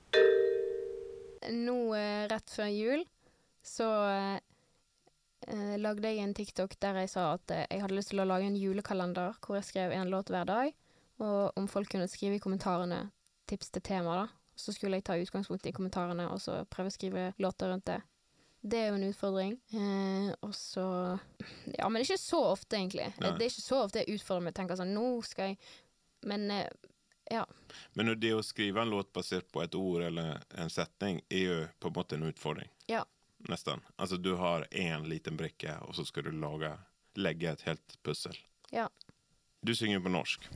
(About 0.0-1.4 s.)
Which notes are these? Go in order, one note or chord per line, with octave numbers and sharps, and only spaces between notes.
G4 A4 A#4 D#5